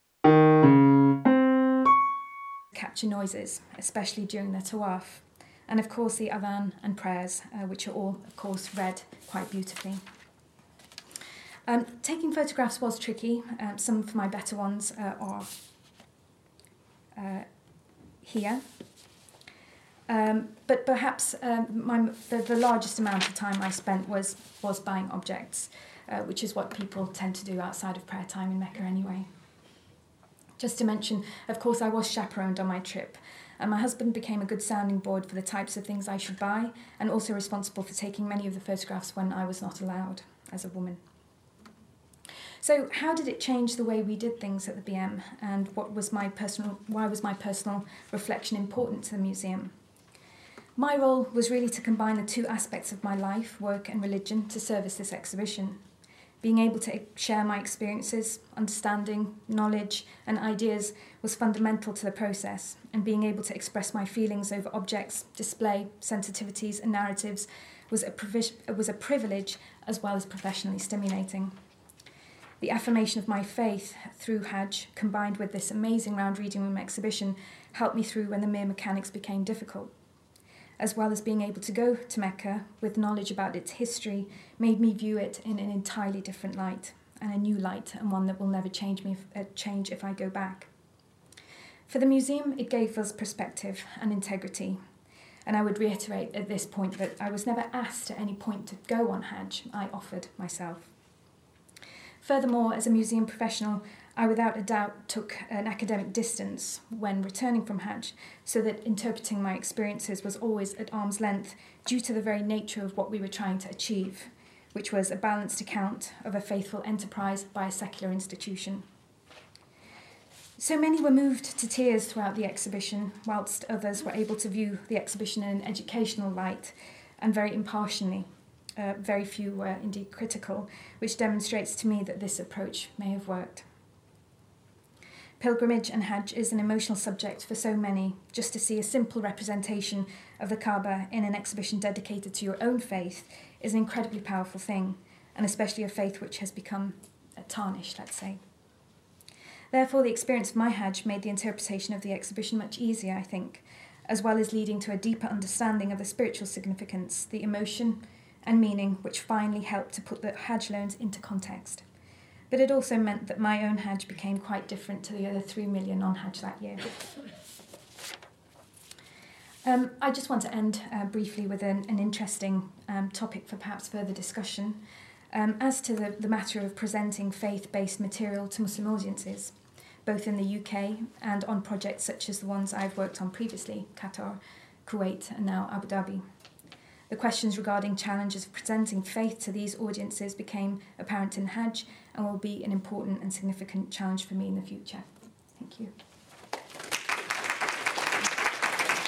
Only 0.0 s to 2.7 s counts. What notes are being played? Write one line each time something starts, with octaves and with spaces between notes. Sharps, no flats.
D#3
C#3
C4
C#6